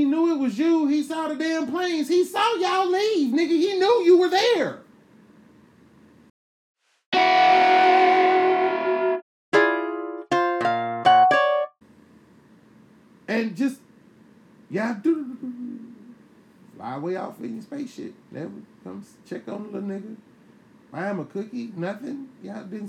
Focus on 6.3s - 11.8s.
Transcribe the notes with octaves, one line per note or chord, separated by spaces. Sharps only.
E4 F#4 F#5
E4 F4 G#4 D5
F4 C5
A#2 F5
A#2 C#5 F#5
C#5 D5